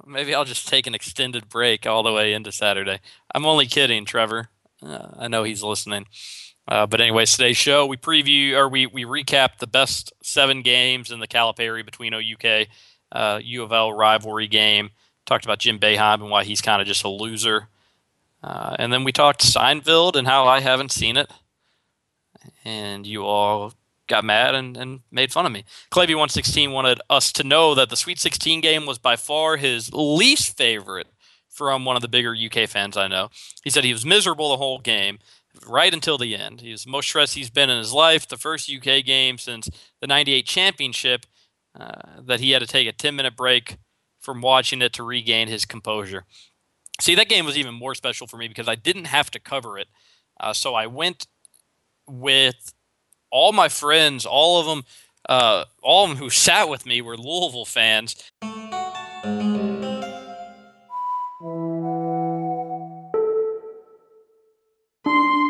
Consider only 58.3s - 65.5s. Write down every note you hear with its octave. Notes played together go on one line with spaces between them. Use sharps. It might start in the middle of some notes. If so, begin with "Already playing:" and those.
A3
F#4
A5
G#2
G#3
C2
C4
F5
B5
E3 E5
F#5
A4
D4 C6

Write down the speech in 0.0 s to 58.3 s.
Maybe I'll just take an extended break all the way into Saturday. I'm only kidding, Trevor. Uh, I know he's listening. Uh, but anyways, today's show we preview or we we recap the best seven games in the Calipari between OUK uh, U of L rivalry game. Talked about Jim Boeheim and why he's kind of just a loser. Uh, and then we talked Seinfeld and how I haven't seen it. And you all got mad and, and made fun of me. Clavy116 wanted us to know that the Sweet 16 game was by far his least favorite from one of the bigger UK fans I know. He said he was miserable the whole game, right until the end. He was the most stressed he's been in his life. The first UK game since the 98 championship uh, that he had to take a 10 minute break from watching it to regain his composure. See, that game was even more special for me because I didn't have to cover it. Uh, so I went with all my friends, all of them, uh, all of them who sat with me were Louisville fans.